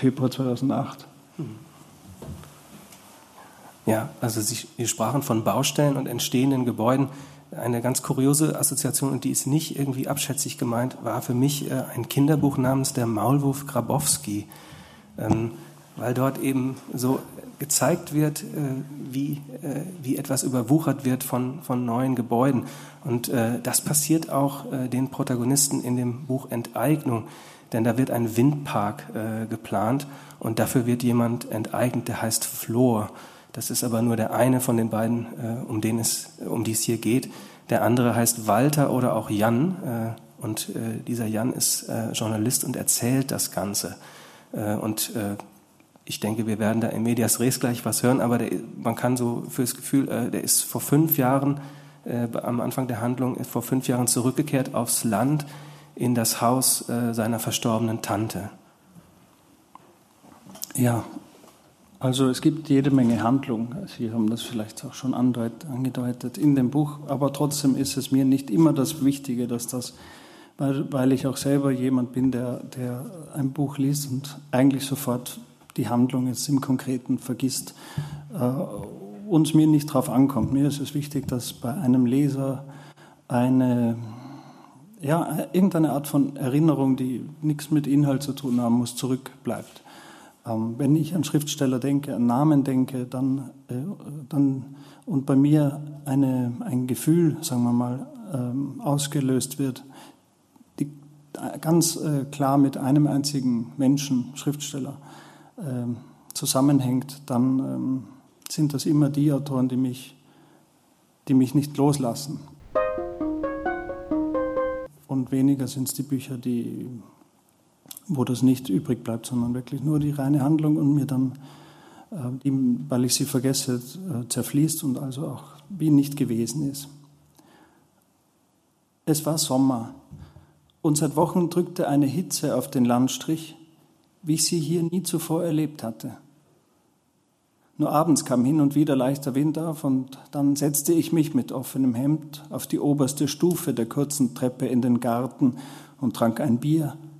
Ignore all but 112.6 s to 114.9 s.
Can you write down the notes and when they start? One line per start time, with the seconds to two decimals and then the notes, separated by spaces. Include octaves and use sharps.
112.75 C5 D#5
112.98 F4
113.21 D#4
113.43 C#5
113.66 F4 F#5
113.89 C#5
114.11 D#4
114.35 C5
114.57 C5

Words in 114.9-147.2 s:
Und weniger sind es die Bücher, die, wo das nicht übrig bleibt, sondern wirklich nur die reine Handlung und mir dann äh, weil ich sie vergesse, äh, zerfließt und also auch wie nicht gewesen ist. Es war Sommer und seit Wochen drückte eine Hitze auf den Landstrich, wie ich sie hier nie zuvor erlebt hatte. Nur abends kam hin und wieder leichter Wind auf und dann setzte ich mich mit offenem Hemd auf die oberste Stufe der kurzen Treppe in den Garten und trank ein Bier